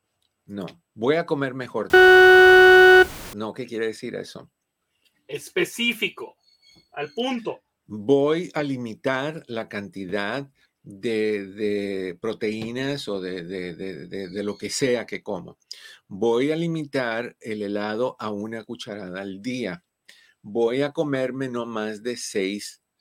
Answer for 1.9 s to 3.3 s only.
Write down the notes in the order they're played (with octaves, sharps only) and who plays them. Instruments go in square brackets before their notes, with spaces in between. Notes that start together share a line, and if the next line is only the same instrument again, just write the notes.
[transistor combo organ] F#4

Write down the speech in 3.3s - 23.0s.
No, ¿qué quiere decir eso? Específico, al punto. Voy a limitar la cantidad de, proteínas o de, de, lo que sea que como. Voy a limitar el helado a una cucharada al día. Voy a comerme no más de seis